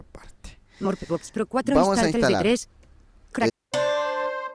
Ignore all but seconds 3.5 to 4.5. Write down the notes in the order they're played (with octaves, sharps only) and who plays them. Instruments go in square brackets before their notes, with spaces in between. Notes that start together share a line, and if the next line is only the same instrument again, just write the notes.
[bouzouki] D4 [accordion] C5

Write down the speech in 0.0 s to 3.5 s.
parte. Morpebox Pro 4 Vamos a install 3 de instalar 3. Crack